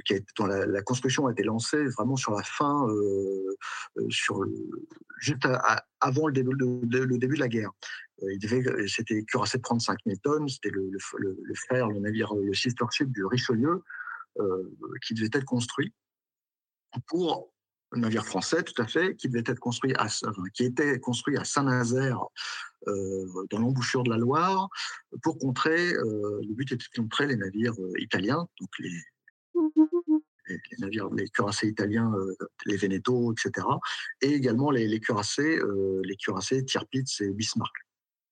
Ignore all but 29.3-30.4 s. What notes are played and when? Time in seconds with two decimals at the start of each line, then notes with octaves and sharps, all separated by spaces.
29.55 F4
29.61 D#4
29.76 D#4
29.92 F4
30.08 D#4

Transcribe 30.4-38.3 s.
navires, les cuirassés italiens, les Veneto, etc., et également les, cuirassés, les cuirassés Tirpitz et Bismarck.